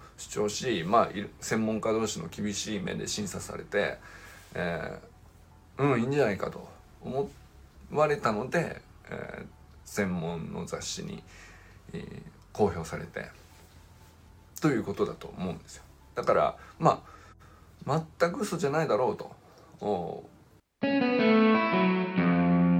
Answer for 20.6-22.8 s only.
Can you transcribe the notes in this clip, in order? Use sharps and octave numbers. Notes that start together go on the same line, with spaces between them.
C#4
B3
A3
E4
F#3
F2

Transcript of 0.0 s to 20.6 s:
主張しまあ専門家同士の厳しい目で審査されて、えー、うんいいんじゃないかと思われたので、えー、専門の雑誌に、えー公表されてということだと思うんですよ。だからまあ全く嘘じゃないだろうと